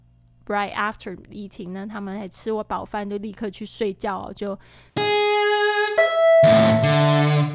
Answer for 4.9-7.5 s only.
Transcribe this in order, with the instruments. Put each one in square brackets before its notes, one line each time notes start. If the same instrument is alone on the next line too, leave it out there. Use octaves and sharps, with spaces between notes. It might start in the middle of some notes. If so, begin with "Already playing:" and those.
[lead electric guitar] G#4
[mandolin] E5
[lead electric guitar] D#2 A2
D3